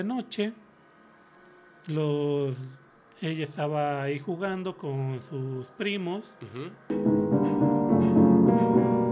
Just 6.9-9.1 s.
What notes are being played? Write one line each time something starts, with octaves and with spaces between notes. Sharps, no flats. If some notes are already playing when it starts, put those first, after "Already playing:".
Already playing: D#3 G#3 B3 E4
G#2 D#3 G#3 B3 E4
D3 G3 A#3 D4
D3 G3 A#3 D4
F#2 C#3 F3 A3
F#2 C#3 F3 A3
B2 G3 A#3
B2 G3 A#3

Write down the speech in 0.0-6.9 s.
noche los ella estaba ahí jugando con sus primos